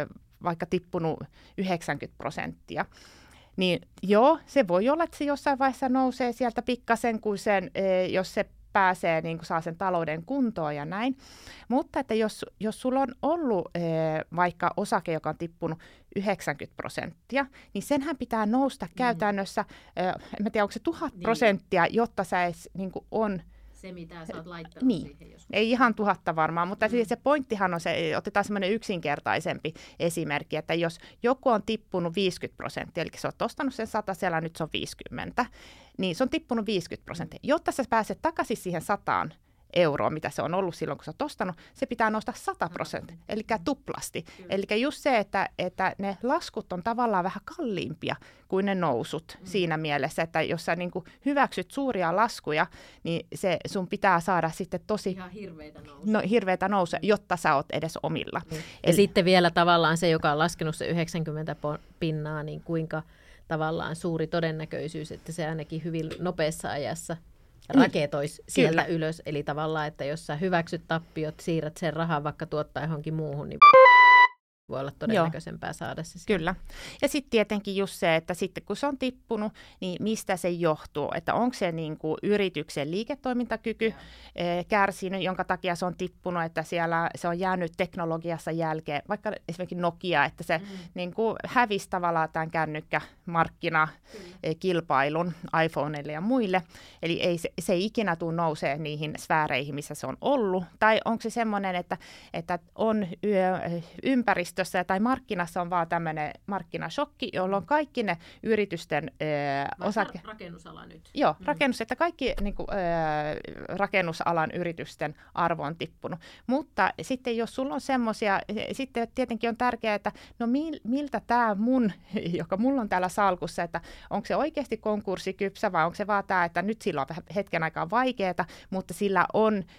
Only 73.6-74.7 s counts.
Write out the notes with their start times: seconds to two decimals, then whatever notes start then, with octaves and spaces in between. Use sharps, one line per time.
73.62 D6
73.73 C5
73.85 B5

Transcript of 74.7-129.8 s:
voi olla todennäköisempää Joo. saada se. Sieltä. Kyllä. Ja sitten tietenkin just se, että sitten kun se on tippunut, niin mistä se johtuu? Että onko se niin kuin yrityksen liiketoimintakyky Joo. Eh, kärsinyt, jonka takia se on tippunut, että siellä se on jäänyt teknologiassa jälkeen, vaikka esimerkiksi Nokia, että se mm. niin kuin hävisi tavallaan tämän kännykkämarkkina eh, kilpailun iPhoneille ja muille. Eli ei, se, se ei ikinä tule nousee nousee niihin sfääreihin, missä se on ollut? Tai onko se semmoinen, että, että on ympäristössä tai markkinassa on vaan tämmöinen markkinashokki, jolloin kaikki ne yritysten äh, osake... rakennusala nyt. Joo, mm. rakennus, että kaikki niin kuin, äh, rakennusalan yritysten arvo on tippunut. Mutta sitten jos sulla on semmoisia, sitten tietenkin on tärkeää, että no mil, miltä tämä mun, joka mulla on täällä salkussa, että onko se oikeasti konkurssikypsä vai onko se vaan tämä, että nyt sillä on vähän hetken aikaa vaikeaa, mutta sillä on